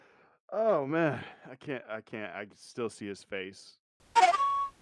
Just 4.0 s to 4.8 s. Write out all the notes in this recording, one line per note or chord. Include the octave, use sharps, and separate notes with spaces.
A#5
F#5
F5
D6
C#6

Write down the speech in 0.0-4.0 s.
Oh man, I can't I can't I still see his face